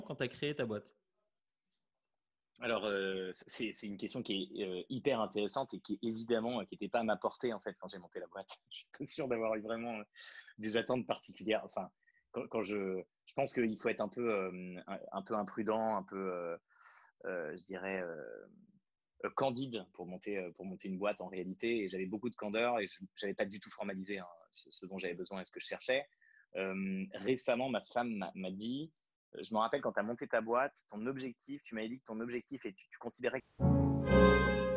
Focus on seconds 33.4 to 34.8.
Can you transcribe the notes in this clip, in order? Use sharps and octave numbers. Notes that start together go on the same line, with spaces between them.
E2 C#3 F#3 A3 C#4
C2 C3 F#3 A3 C#4 G#4 C5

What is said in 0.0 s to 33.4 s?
quand tu as créé ta boîte? Alors, euh, c'est une question qui est euh, hyper intéressante et qui, évidemment, qui n'était pas à ma portée, en fait, quand j'ai monté la boîte. Je suis pas sûr d'avoir eu vraiment des attentes particulières. Enfin, quand, je, je pense qu'il faut être un peu, un, peu imprudent, un peu, je dirais, euh, candide pour monter, euh, pour monter une boîte en réalité. Et j'avais beaucoup de candeur et je n'avais pas du tout formalisé hein, ce, dont j'avais besoin et ce que je cherchais. Euh, récemment, ma femme m'a dit, je me rappelle quand tu as monté ta boîte, ton objectif, tu m'avais dit que ton objectif, et tu, considérais